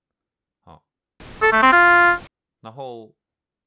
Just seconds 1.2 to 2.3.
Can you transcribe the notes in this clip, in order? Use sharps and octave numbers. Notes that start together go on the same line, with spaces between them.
A4
A3
C4
F4